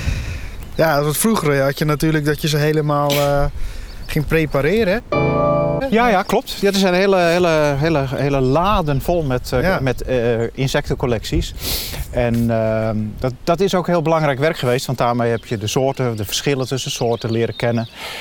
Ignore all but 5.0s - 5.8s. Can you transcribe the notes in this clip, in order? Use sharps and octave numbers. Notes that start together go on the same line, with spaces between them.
E2 C#3 E3 A3 E4 D5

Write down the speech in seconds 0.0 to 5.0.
Ja, want vroeger had je natuurlijk dat je ze helemaal ging prepareren.